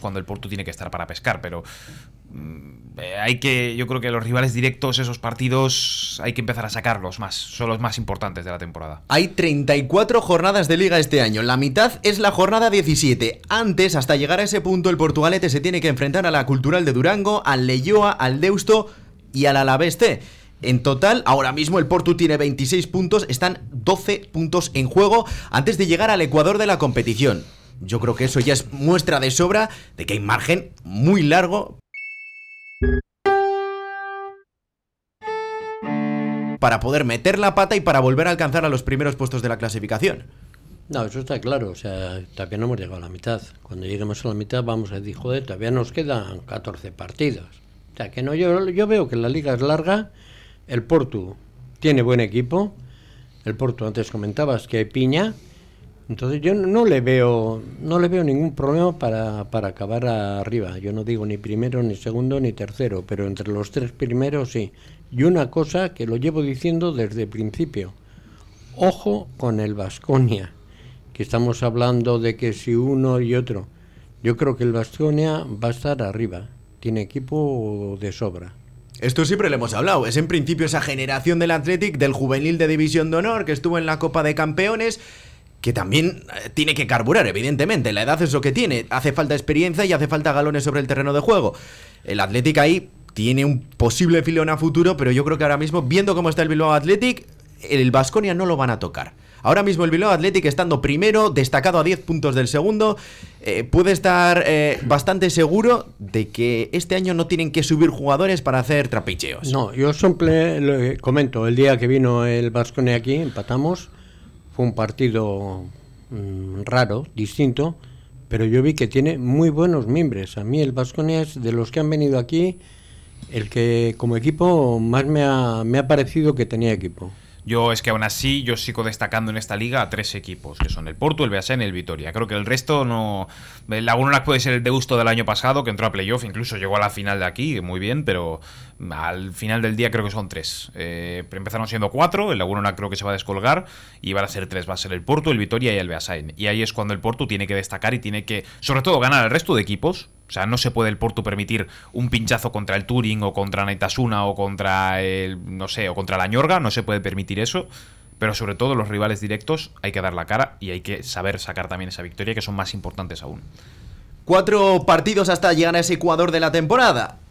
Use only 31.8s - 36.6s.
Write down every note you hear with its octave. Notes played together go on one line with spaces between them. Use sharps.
C#7 E7
G#1 C#2 B3 G4 G#4 G#6
G4
A4
D3 A3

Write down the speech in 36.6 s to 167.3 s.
para poder meter la pata y para volver a alcanzar a los primeros puestos de la clasificación. No, eso está claro, o sea, todavía no hemos llegado a la mitad. Cuando lleguemos a la mitad vamos a decir, joder, todavía nos quedan 14 partidos. O sea, que no, yo, yo veo que la liga es larga, el Porto tiene buen equipo, el Porto antes comentabas que hay piña, entonces yo no, le veo no le veo ningún problema para, para acabar arriba. Yo no digo ni primero, ni segundo, ni tercero, pero entre los tres primeros sí. Y una cosa que lo llevo diciendo desde el principio, ojo con el Vasconia, que estamos hablando de que si uno y otro, yo creo que el Vasconia va a estar arriba, tiene equipo de sobra. Esto siempre lo hemos hablado. Es en principio esa generación del Athletic, del juvenil de División de Honor, que estuvo en la Copa de Campeones, que también eh, tiene que carburar, evidentemente. La edad es lo que tiene. Hace falta experiencia y hace falta galones sobre el terreno de juego. El Athletic ahí tiene un posible filón a futuro, pero yo creo que ahora mismo, viendo cómo está el Bilbao Athletic, el Vasconia no lo van a tocar. Ahora mismo el Bilbao Athletic estando primero, destacado a 10 puntos del segundo, eh, puede estar eh, bastante seguro de que este año no tienen que subir jugadores para hacer trapicheos. No, yo siempre lo comento, el día que vino el Vasconia aquí, empatamos, fue un partido mm, raro, distinto, pero yo vi que tiene muy buenos miembros. A mí el Vasconia es de los que han venido aquí el que como equipo más me ha, me ha parecido que tenía equipo. Yo es que aún así yo sigo destacando en esta liga a tres equipos, que son el Porto, el Beasain y el Vitoria. Creo que el resto no... El Laguna puede ser el Deusto del año pasado, que entró a playoff, incluso llegó a la final de aquí, muy bien, pero al final del día creo que son tres. Eh, empezaron siendo cuatro, el Laguna creo que se va a descolgar, y van a ser tres. Va a ser el Porto, el Vitoria y el Beasain. Y ahí es cuando el Porto tiene que destacar y tiene que, sobre todo, ganar al resto de equipos, o sea, no se puede el Porto permitir un pinchazo contra el Turing o contra Naitasuna o contra el, no sé, o contra la Ñorga, no se puede permitir eso. Pero sobre todo los rivales directos hay que dar la cara y hay que saber sacar también esa victoria que son más importantes aún. Cuatro partidos hasta llegar a ese Ecuador de la temporada.